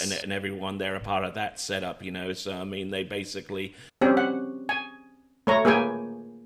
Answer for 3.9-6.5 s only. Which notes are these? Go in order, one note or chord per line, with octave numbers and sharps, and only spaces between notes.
C4 C#4 G4
F#5
G#5
A3 C#5 A#5
A#3 G#4 B4 G5 G#5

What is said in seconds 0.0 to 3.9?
and, and, and everyone there are a part of that setup. You know, so I mean, they basically